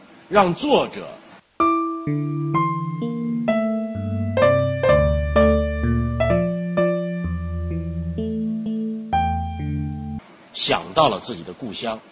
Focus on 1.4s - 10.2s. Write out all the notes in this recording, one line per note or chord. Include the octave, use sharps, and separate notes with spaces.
E4 D6
D3
E3 C6
A#3
A3 E5
G2
C5
C3 D5
C5
D2 D5
A3 D5
A#2
E5
F3 D5
F3 D5
E2
E3
A3
A3
E2 G5
D3